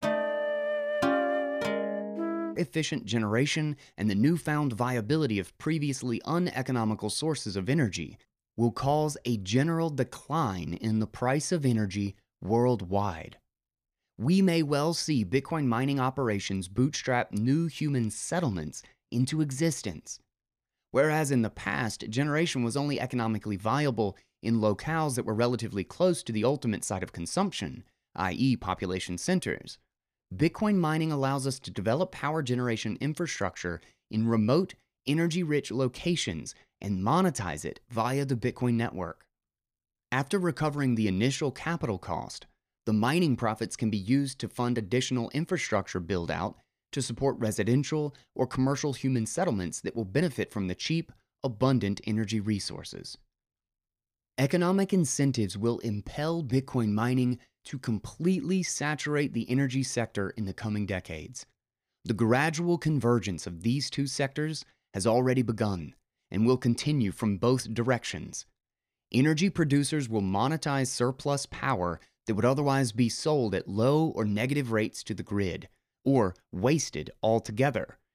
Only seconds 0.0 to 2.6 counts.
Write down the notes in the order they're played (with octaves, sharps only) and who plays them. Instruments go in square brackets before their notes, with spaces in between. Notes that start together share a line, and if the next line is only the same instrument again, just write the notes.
[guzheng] A3 D#4 [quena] D5
[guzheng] C#4 F4 G4
G#3 A#4
[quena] E4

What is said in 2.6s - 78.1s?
efficient generation and the newfound viability of previously uneconomical sources of energy will cause a general decline in the price of energy worldwide. We may well see Bitcoin mining operations bootstrap new human settlements into existence. Whereas in the past, generation was only economically viable in locales that were relatively close to the ultimate site of consumption, i.e., population centers, Bitcoin mining allows us to develop power generation infrastructure in remote, energy rich locations and monetize it via the Bitcoin network. After recovering the initial capital cost, the mining profits can be used to fund additional infrastructure build out to support residential or commercial human settlements that will benefit from the cheap, abundant energy resources. Economic incentives will impel Bitcoin mining to completely saturate the energy sector in the coming decades. The gradual convergence of these two sectors has already begun, and will continue from both directions. Energy producers will monetize surplus power that would otherwise be sold at low or negative rates to the grid, or wasted altogether,